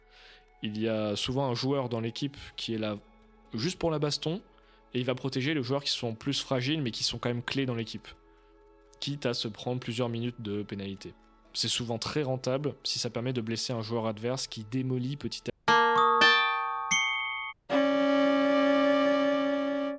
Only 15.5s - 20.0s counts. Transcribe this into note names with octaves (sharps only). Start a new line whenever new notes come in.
A#3 A5
C#6 D#6
G5 A5
C7 C#7 G7
C#4 D5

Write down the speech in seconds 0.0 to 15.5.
Il y a souvent un joueur dans l'équipe qui est là juste pour la baston, et il va protéger les joueurs qui sont plus fragiles mais qui sont quand même clés dans l'équipe, quitte à se prendre plusieurs minutes de pénalité. C'est souvent très rentable si ça permet de blesser un joueur adverse qui démolit petit